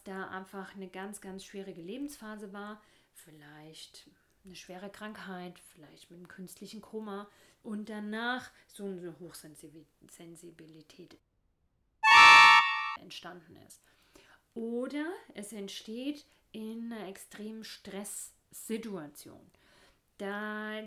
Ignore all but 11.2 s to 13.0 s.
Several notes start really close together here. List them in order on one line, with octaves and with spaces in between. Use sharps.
A5 C#6 A#5 D6 E6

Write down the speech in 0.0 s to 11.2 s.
da einfach eine ganz, ganz schwierige Lebensphase war, vielleicht eine schwere Krankheit, vielleicht mit einem künstlichen Koma und danach so eine Hochsensibilität